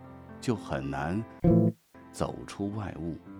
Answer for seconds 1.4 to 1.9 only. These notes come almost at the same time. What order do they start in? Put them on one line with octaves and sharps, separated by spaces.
F3 E3 A2